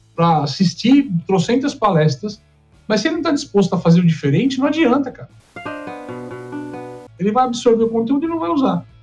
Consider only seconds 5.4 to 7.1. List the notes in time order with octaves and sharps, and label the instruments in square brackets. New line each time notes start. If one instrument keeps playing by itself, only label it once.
[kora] F5
D4 C5 D#5
B3
B2
B2
D4
B3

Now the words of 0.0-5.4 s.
para assistir trocentas palestras, mas se ele não está disposto a fazer o diferente, não adianta, cara.